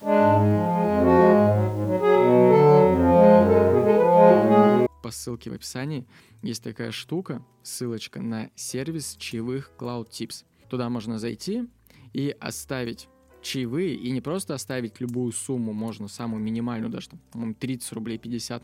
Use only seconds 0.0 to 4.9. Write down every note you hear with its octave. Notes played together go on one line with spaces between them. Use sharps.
G#3 D4
G#2
G#3
F3
G#3
F2
F3 F#4
G#3
G#2
F#3
G#2
F#3
F#3 G#4
B2
F#3
D3 A4
F#3
F2
F3
G#3
F#2
G#3 A4
B2
G#4
G#3 A4
F3 B4
G#3
A2 F#4
G#3 G#4
B2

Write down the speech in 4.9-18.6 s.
по ссылке в описании есть такая штука, ссылочка на сервис чаевых Cloud Tips. Туда можно зайти и оставить чаевые, и не просто оставить любую сумму, можно самую минимальную, даже там, 30 рублей, 50